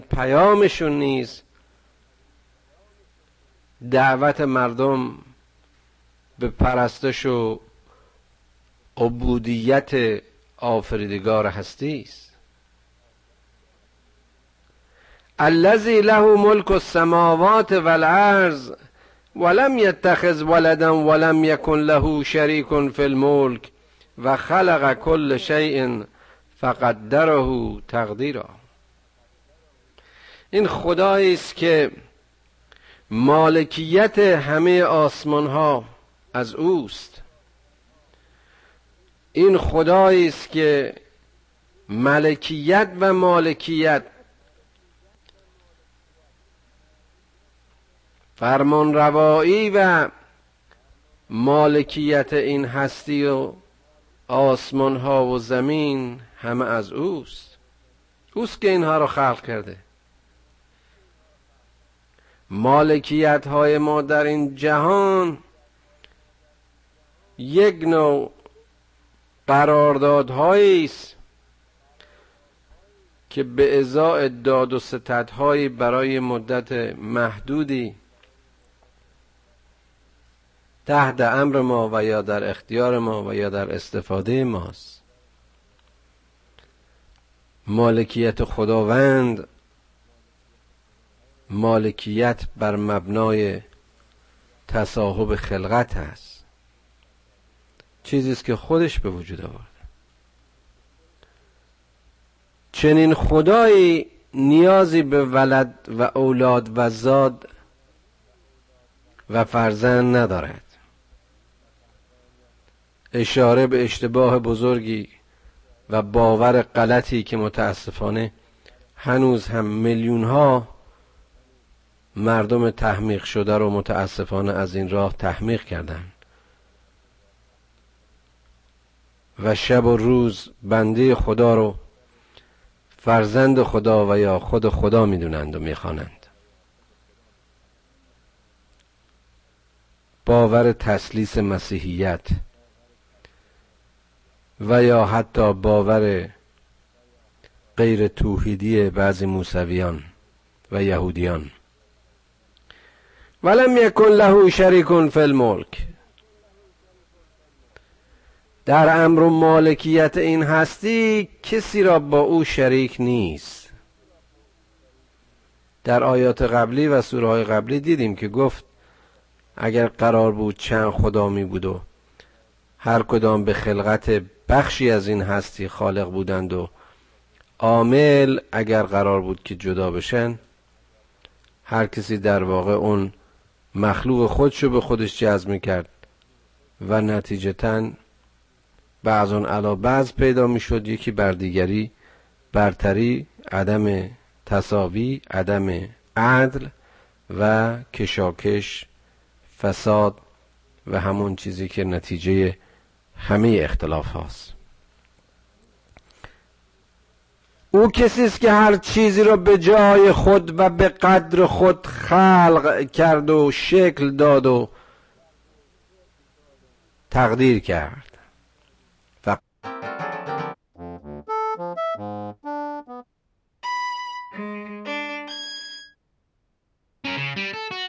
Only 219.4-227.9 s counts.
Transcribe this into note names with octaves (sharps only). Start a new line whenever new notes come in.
A#3 C4 E4 G4
G3 A3 C4 F4 F#4
F3 F#3 D4 G#4 A4
F3 A3
D3 A#3 C4 D4 G4
F3 B3 E4 G4
F2
D2
A4
F3
E5
G#2
D4
B3
B5
G#3
D4
G#6
C#4 A#4
C#3
G3
A4
F#4